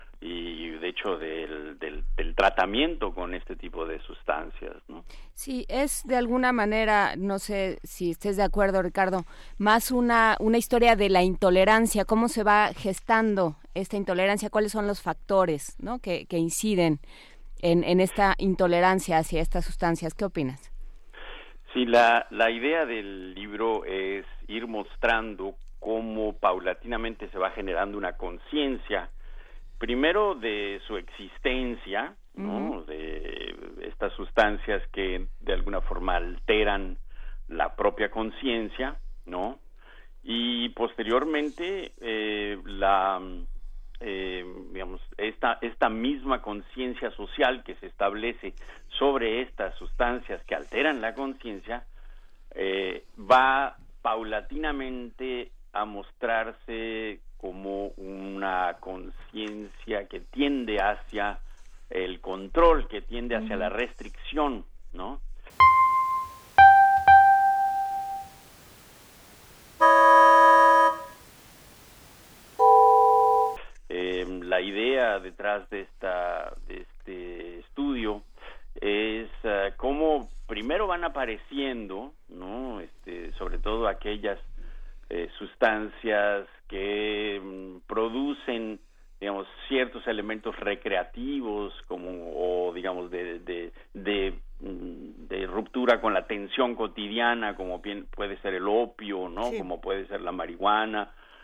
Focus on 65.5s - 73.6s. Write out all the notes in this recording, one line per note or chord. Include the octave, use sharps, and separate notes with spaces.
C6
G5
G5
E4 C#5 D#5
A4 B4 G5 B5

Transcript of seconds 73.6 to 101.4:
Eh, la idea detrás de esta de este estudio es uh, cómo primero van apareciendo, ¿no? Este, sobre todo aquellas eh, sustancias que mm, producen digamos ciertos elementos recreativos como o digamos de, de, de, mm, de ruptura con la tensión cotidiana como bien puede ser el opio no como puede ser la marihuana.